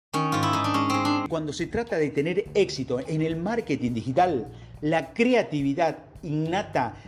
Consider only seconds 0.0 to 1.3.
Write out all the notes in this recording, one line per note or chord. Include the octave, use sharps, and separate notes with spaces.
D#3 C#4
G#2 F4
E4
G#2 D#4
D4
G#3 C#4
G#3 C4
D4